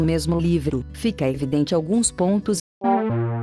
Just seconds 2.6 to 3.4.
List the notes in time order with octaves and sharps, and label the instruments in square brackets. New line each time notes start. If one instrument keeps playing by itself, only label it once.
[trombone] G3 [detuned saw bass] A#3
[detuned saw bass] A3
A#2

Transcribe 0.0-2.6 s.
mesmo livro, fica evidente alguns pontos